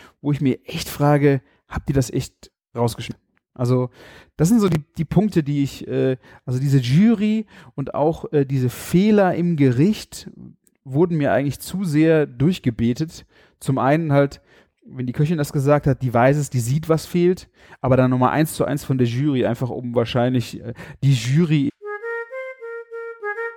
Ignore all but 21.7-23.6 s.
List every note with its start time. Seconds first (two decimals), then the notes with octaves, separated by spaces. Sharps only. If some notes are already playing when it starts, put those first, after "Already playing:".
21.82 G#4
22.01 A#4
22.31 C5
22.61 A#4
22.91 A#4
23.21 G#4
23.36 A#4